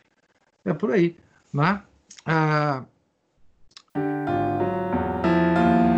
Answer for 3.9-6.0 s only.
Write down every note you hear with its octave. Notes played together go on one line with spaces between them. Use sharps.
D3 G4
G#1 F4
F#3
E2
F3 E4
D#2 F4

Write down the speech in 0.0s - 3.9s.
É por aí. Né? Ah,